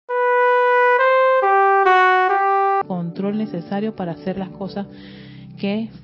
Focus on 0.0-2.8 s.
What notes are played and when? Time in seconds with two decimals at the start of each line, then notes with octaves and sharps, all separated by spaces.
0.10 B4
0.99 C5
1.42 G4
1.86 F#4
2.30 G4